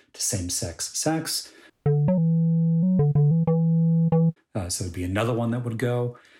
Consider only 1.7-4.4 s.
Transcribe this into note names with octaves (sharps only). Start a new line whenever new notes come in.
D3
F#3
E3
F#3
D3
D3
E3
E3
E3